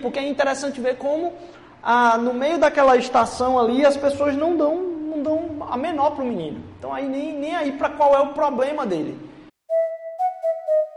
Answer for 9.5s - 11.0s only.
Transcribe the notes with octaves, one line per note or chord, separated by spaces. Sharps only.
E5
F#5
E5
D#5